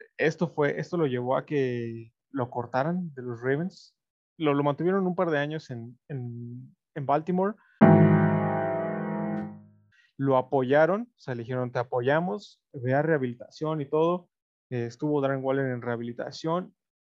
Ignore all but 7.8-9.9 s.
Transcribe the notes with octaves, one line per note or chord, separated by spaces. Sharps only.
G#2 D#3 E3 F#3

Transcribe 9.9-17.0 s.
lo apoyaron, o sea, le dijeron, te apoyamos, vea rehabilitación y todo. Estuvo Darren Waller en rehabilitación.